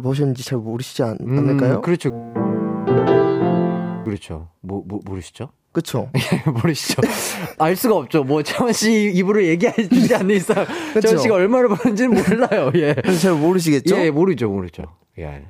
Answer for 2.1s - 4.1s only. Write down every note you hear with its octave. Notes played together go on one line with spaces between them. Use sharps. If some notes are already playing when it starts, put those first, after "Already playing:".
Already playing: A#2
A2 E3 G3
C3 F3 G4
A4
E4 G4
A2 F3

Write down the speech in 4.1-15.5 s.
그렇죠. 뭐, 뭐, 모르시죠? 그쵸? 예, 모르시죠. 알 수가 없죠. 뭐, 채원 씨 입으로 얘기하지 않는 이상? 채원 씨가 얼마를 버는지는 몰라요. 예. 잘 모르시겠죠? 예, 모르죠, 모르죠. 예.